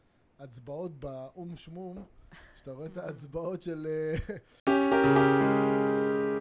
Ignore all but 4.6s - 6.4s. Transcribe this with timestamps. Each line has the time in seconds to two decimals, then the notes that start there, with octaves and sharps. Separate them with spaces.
4.67 C#4 G4
4.92 G4 A#4
5.04 C#3
5.16 G4
5.41 G#3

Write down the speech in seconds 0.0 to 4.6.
ההצבעות באו"ם שמום, שאתה רואה את ההצבעות של אה,